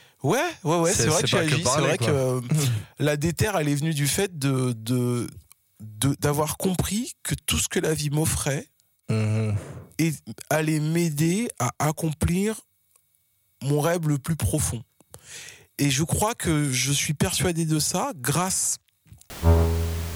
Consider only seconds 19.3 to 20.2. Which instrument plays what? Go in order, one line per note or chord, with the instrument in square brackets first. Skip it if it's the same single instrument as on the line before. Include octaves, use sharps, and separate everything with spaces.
[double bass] E2